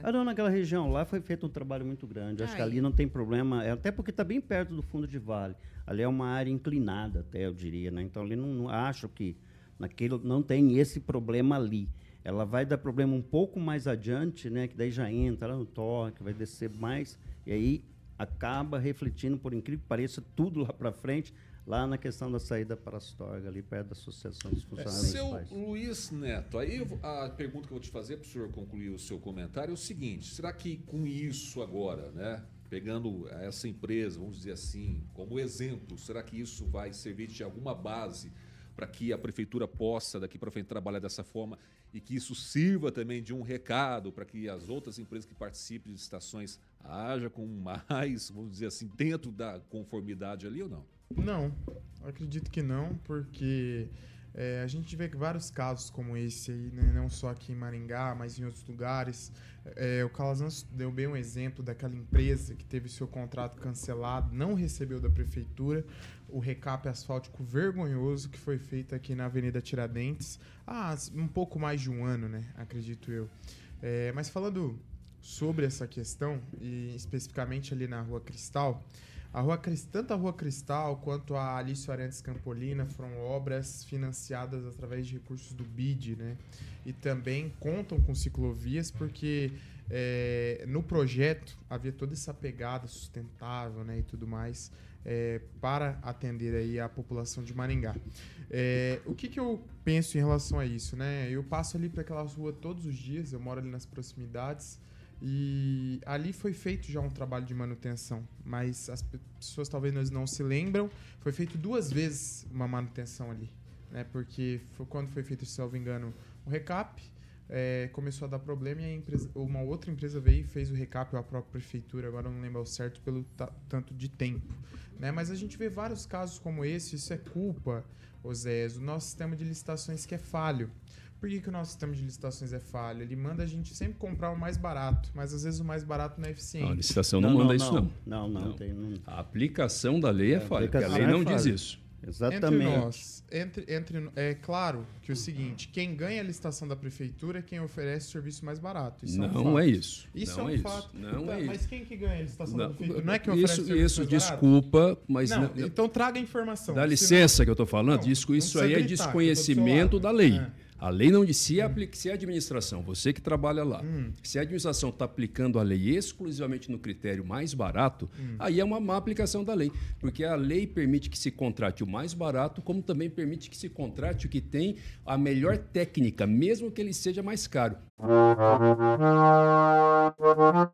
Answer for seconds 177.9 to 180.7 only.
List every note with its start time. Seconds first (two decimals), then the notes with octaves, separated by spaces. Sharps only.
178.01 A2
178.05 A#2
178.35 A2
178.47 C3
178.56 A#2
178.76 A#2
178.96 D#3
180.21 D#3
180.36 D#3
180.51 F3